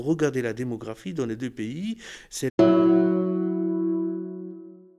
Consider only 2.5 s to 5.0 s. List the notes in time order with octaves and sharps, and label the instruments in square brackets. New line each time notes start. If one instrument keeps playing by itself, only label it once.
[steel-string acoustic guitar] F#3 [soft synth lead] E4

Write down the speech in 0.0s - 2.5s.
regardez la démographie dans les deux pays, c'est